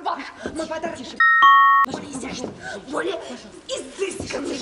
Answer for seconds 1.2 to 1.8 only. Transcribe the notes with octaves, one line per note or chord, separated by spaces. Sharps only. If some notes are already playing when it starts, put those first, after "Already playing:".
Already playing: E6 A#6
C#6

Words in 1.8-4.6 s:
более изящный, более изысканный,